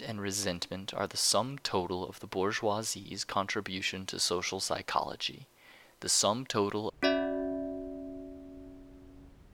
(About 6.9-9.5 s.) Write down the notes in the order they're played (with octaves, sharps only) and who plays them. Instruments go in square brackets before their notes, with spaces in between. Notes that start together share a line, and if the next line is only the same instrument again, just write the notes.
[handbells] C#4 F#4 D5 E5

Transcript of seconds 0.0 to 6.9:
and resentment are the sum total of the bourgeoisie's contribution to social psychology, the sum total